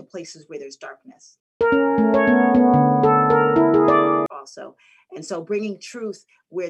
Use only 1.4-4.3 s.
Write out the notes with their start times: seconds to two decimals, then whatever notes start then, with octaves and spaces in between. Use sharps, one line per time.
1.61 A#4
1.72 C#4
1.98 A3
2.14 C#5
2.28 B3
2.55 B3
2.74 D3
3.03 A4
3.30 A#4
3.56 E4
3.74 G#4
3.88 D5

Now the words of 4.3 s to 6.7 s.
also. And so bringing truth where